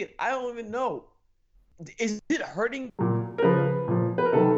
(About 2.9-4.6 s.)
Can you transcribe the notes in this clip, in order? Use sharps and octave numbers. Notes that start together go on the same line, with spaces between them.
A#2 F#3
A#4
C#3 F3 B4
A#2 F3
B4
A#4
C3 D#3 F#3 A4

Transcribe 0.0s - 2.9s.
it. I don't even know. Is it hurting